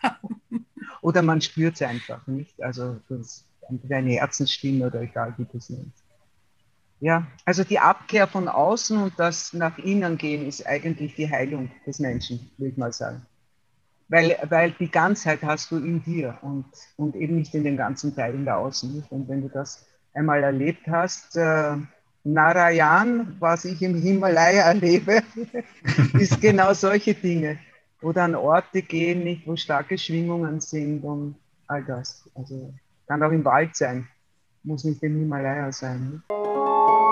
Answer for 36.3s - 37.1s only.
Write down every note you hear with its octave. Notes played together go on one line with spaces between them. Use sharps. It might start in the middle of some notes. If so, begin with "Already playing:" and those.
Already playing: G#3 F5
G#5
C#4
A5
A3 C#6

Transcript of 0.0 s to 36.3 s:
oder man spürt es einfach nicht. Also das, eine Herzensstimme oder egal wie du es nennst. Ja, also die Abkehr von außen und das nach innen gehen ist eigentlich die Heilung des Menschen, würde ich mal sagen. Weil, weil die Ganzheit hast du in dir und, und eben nicht in den ganzen Teilen da außen. Und wenn du das einmal erlebt hast, äh, Narayan, was ich im Himalaya erlebe, ist genau solche Dinge. Oder an Orte gehen, nicht, wo starke Schwingungen sind und all das. Also kann auch im Wald sein muss nicht im Himalaya sein.